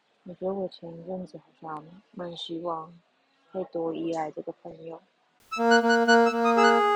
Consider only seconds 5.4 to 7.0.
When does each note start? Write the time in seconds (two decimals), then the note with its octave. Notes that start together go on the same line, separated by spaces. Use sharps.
5.52 E6
5.58 A#3
5.71 F#6
5.83 A#3
5.89 F#6
6.07 A#3 F#6
6.26 E6
6.32 A#3
6.45 D#6
6.57 G#4 E6
6.64 F#6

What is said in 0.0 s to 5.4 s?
我觉得我前一阵子好像蛮希望会多依赖这个朋友，